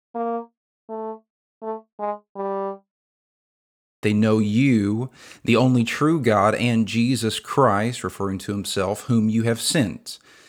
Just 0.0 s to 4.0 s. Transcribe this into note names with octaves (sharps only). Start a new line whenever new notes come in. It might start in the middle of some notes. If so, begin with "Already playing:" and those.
A#3
A3
A3
G#3
G3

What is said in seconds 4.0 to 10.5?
they know you, the only true God, and Jesus Christ, referring to himself, whom you have sent.